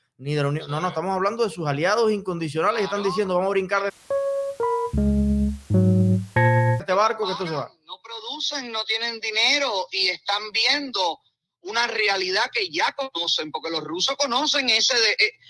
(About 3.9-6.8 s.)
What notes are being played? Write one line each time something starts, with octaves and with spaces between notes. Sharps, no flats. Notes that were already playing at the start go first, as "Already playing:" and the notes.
C#5
A#4 B5
C#2 G#3
G#2 F#3
A#2 C5 A5 G#6 A#6 C#7